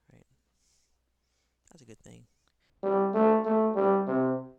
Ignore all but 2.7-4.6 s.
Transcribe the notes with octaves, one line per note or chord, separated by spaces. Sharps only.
G3
A3
A3
G3
C3